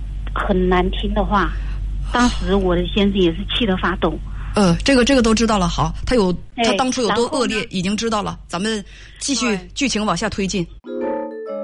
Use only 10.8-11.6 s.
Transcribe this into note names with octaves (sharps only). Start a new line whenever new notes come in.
B3 D#4 F4 G#4 C5
A#3 D#4 A4 C5 C#5 A5
A4
G#3 D4 C#5 D#5 E6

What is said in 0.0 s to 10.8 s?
很难听的话。当时我的先生也是气得发抖。呃，这个这个都知道了。好，他有哎他当初有多恶劣，已经知道了。咱们继续剧情往下推进。